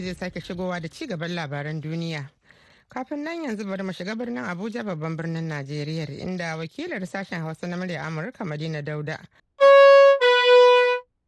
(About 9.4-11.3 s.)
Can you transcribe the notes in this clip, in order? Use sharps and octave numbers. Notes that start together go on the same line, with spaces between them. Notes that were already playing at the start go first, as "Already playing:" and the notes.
C#5
B4